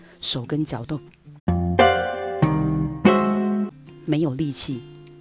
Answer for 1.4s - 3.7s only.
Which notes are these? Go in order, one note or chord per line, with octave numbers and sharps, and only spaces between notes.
F2
G4 C5 D5 F5 F#5
C2 D#3
G#3 F#4 C5 E5